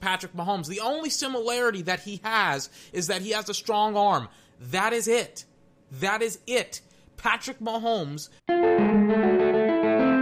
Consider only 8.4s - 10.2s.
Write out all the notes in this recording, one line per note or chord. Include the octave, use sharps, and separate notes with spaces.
F4
A4
G#3
G#3
A3
F#4
A3
A3
E4
A3
C4